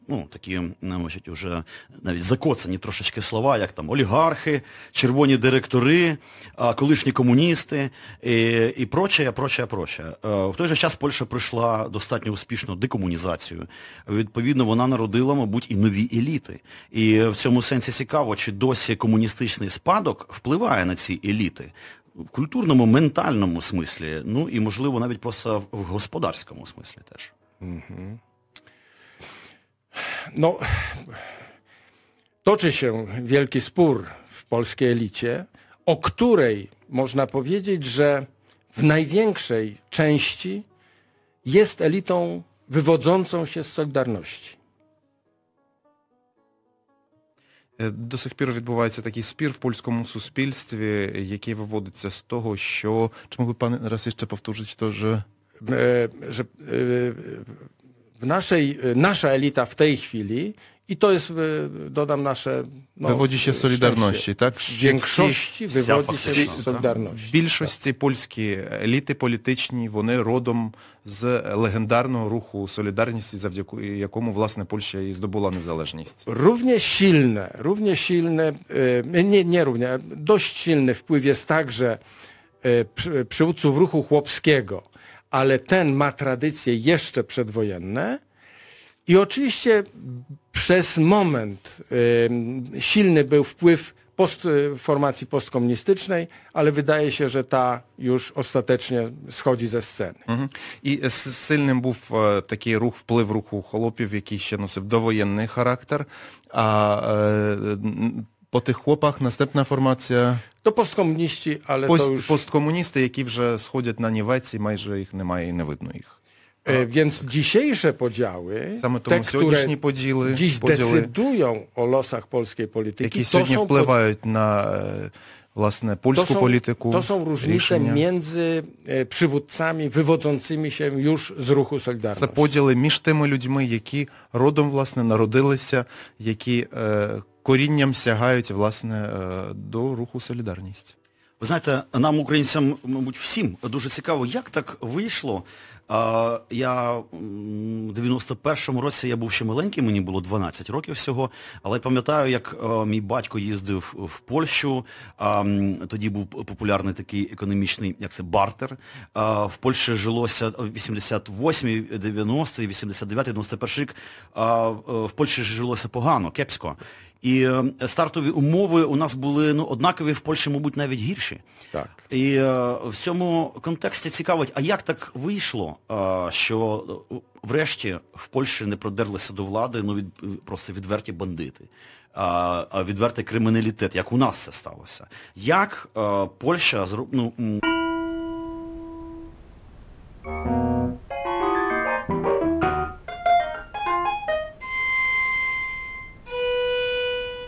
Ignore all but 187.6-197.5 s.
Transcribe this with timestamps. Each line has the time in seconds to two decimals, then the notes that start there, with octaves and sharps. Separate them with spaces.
187.63 E4 B5
190.24 D#2 C#6
190.45 F2 B2 A#3
191.10 C#5 F5 G#5
191.25 F4 A5 B5 C#6
191.40 E4 G4 F#5 B5 C6 D#6
191.55 D6 G#6 A6
191.70 A#3 D#5 G6 C7 C#7
191.85 C5 D5 G#5 A#5 C6 A6
192.09 E2 G3 B5
192.24 G4 A#4 C#5 D5
192.41 D#2 E4
192.61 D#2 F#4 F#5 D#6 F6
193.08 F5
193.26 F5
193.40 D#4
193.54 F6
193.74 G#5
193.86 F4
194.05 G#5
194.28 D#5
194.65 C6
196.29 B4